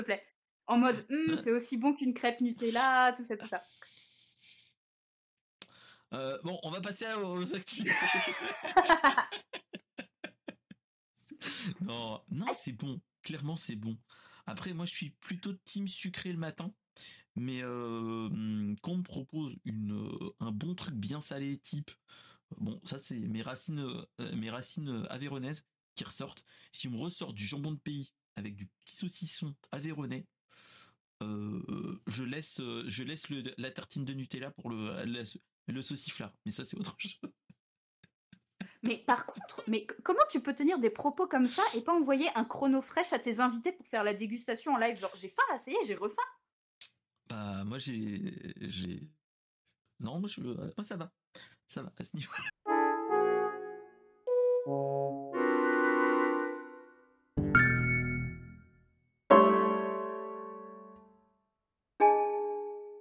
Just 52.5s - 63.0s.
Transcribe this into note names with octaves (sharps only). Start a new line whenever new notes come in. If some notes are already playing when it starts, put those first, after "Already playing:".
D4 E4 G#4 A4
A#1 F#4 G#4
B4
C#3
C4 D4 F4 F#4 A#4 B4
E2 G2 D3
E1 B2 F6 G6 A6 C#7
G3 A3 C#5 E5 C6
D4 G#4 D#5 G#5 A5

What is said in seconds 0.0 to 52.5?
plaît? En mode, «Hum, c'est aussi bon qu'une crêpe Nutella, tout ça, tout ça. Euh, bon, on va passer aux actus. non, non, c'est bon. Clairement, c'est bon. Après, moi, je suis plutôt team sucré le matin. Mais euh, qu'on me propose une, un bon truc bien salé, type Bon, ça c'est mes racines, euh, mes racines aveyronaises qui ressortent. Si on me ressort du jambon de pays avec du petit saucisson aveyronnais, euh, je laisse, je laisse la tartine de Nutella pour le, le sauciflard. Mais ça c'est autre chose. Mais par contre, mais comment tu peux tenir des propos comme ça et pas envoyer un chrono fraîche à tes invités pour faire la dégustation en live? Genre, j'ai faim là, ça y est, j'ai refaim. Bah, moi j'ai. j'ai... Non, moi, je... moi ça va. Ça va à ce niveau.